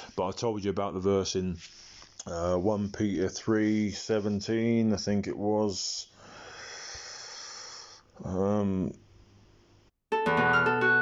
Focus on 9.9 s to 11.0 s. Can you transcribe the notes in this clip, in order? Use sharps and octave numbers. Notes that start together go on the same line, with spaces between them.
A4
E2
B2
F6
A4
F#4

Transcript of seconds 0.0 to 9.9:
but I told you about the verse in uh, 1 Peter 3:17, I think it was. Um,